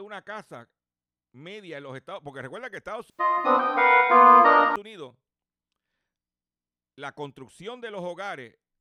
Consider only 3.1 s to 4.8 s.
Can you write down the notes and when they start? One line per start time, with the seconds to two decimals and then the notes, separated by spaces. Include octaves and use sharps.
3.19 F4 D#5
3.45 B3 C4 D4 D#6
3.59 G5
3.77 A#4 B4 F5 F#5
4.10 A#3 B3 F4
4.45 D4 A#4 D#5 A#5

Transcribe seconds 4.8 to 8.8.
Unidos, la construcción de los hogares